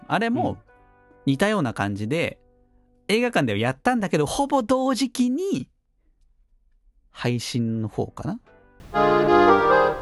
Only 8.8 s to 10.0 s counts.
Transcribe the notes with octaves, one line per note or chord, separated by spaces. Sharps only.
D3 G#3 F4 G#4
G2 F4 G#4
G4 A#4
D#3 G3
G#4 C5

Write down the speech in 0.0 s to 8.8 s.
あれも、似たような感じで、映画館ではやったんだけど、ほぼ同時期に、配信の方かな？